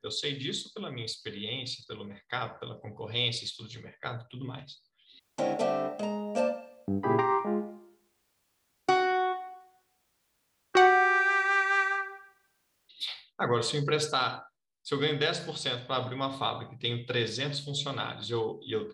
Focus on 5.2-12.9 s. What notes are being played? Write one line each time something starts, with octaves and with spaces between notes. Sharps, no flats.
D3 D#3 G#3 C4 C#4 E4
D3 G3 A3 C4 A4
G#3 A#5
A#3 C5 D5 A5
G2
A#2 C#3 E4 G4 G#4 B5
G4 A#5 C6 D6
G#3 F4
F#4
F#4 G4 F#5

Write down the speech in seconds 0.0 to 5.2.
Eu sei disso pela minha experiência, pelo mercado, pela concorrência, estudo de mercado tudo mais.